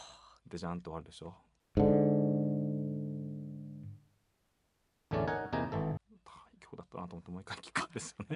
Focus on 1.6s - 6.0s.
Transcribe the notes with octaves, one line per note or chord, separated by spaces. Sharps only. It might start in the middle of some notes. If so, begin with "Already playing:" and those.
G#2 D3
A1 E2 D3 A3 C#4 D5
D#4 A#4 C#5 F#5 G#5
E2 C3 A#3 D#4 G#5 A#5
G#1 E3 A4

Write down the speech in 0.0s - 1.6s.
でジャーンと終わるでしょ？